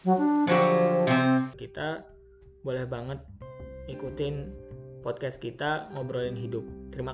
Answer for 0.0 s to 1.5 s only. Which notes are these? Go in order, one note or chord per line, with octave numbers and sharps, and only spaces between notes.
F#3
D4
D3 F3 F#3 G4
C3 C4